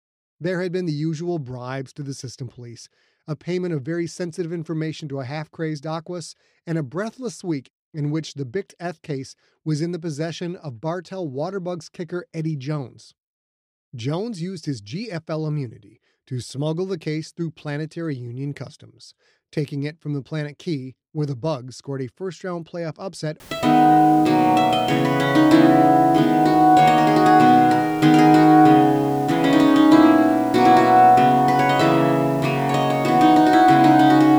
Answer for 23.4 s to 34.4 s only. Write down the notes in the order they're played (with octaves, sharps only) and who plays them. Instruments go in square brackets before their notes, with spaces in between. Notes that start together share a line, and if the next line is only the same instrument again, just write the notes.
[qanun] E5
D#3 G#3 B3 D#5
B2 F#3 A#3
E5
D#5
C#3 E3 B3 C#5
B4
C#4
D#4
C#3 E3 G#3 B3 E4
D#3 G#3 B3
F#4
D#3 A#3 C#5
D#5
A#4
G#4
F#4
G#4
B2 G#3 B3
A#4
D#3 G#3 B3 G#4
G#4 A#4
F#4
C#3 G#3 B3
C#3 E3 G#3
C#4
D#4
C#4
D#4
B2 A#3 E4
B2 F#3 A#3 F#4
E4
F#4
C#3 F#3 B3
B4
C#5
D#5
C#3 E3 A#3 E5
C#3 F#3 A#3
C#5 D#5
C#5
E3 B3 F#4
D#4
D#4
F#4
E4
C#3 G#3 B3 E4
D#4
C#4
F#4
F#4